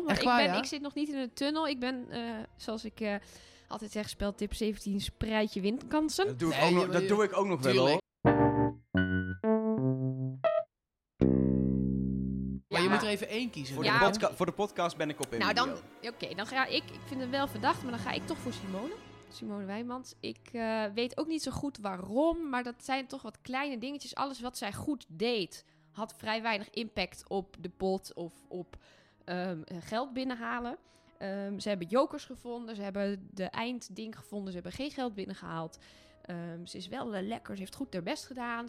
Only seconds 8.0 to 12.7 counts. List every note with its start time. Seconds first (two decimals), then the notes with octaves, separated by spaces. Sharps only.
8.25 C#2 A#2 A#3 D4 G4 A5
8.95 F#2 F#6
9.44 A3
9.78 C3
10.44 D#5 E5
11.21 C2